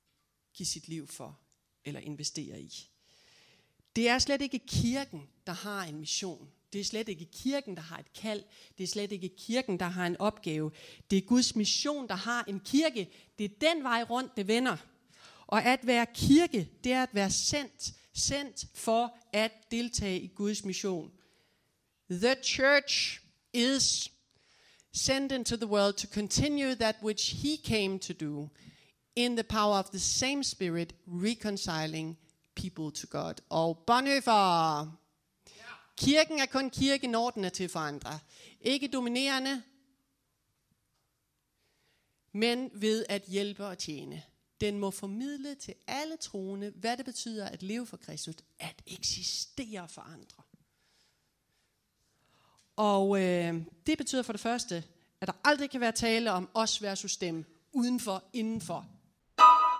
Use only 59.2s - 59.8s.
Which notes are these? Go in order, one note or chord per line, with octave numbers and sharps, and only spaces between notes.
E5 B5 D#6